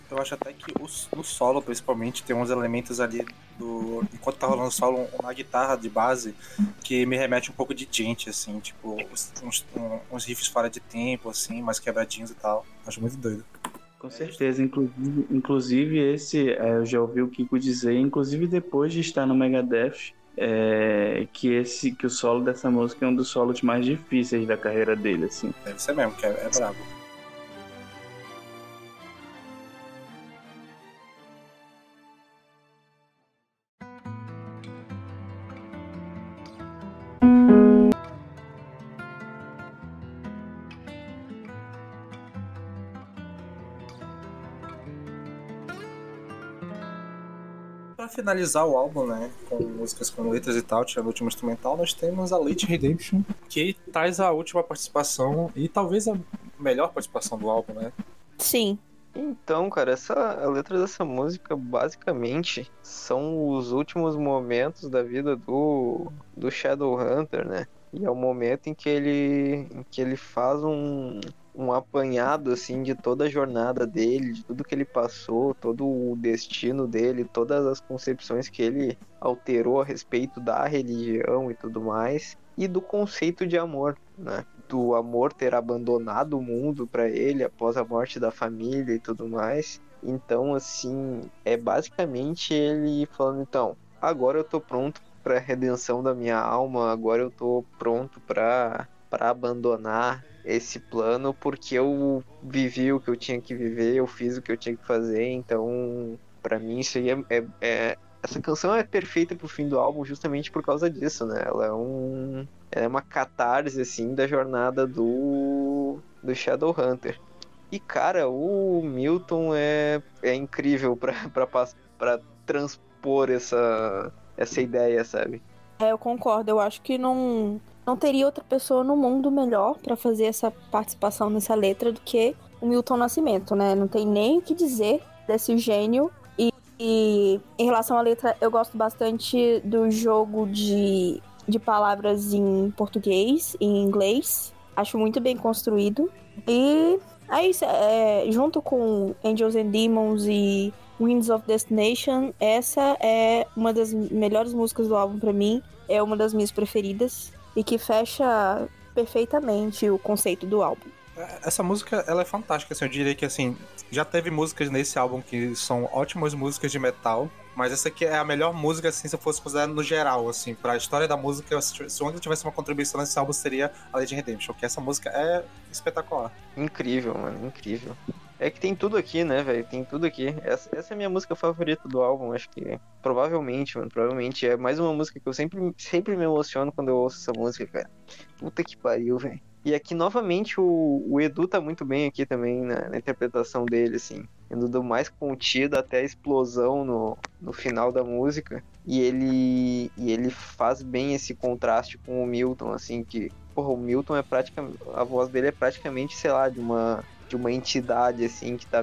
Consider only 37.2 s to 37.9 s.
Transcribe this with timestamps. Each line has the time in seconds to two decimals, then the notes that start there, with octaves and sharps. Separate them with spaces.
37.22 B3
37.48 G#3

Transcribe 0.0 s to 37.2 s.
Eu acho até que o, no solo, principalmente, tem uns elementos ali do. Enquanto tá rolando solo, uma guitarra de base que me remete um pouco de gente, assim, tipo, uns, uns riffs fora de tempo, assim, mais quebradinhos e tal. Acho muito doido. Com certeza, inclusive, inclusive esse é, eu já ouvi o Kiko dizer, inclusive depois de estar no Megadeth, é, que esse que o solo dessa música é um dos solos mais difíceis da carreira dele, assim. Deve ser mesmo, que é, é brabo.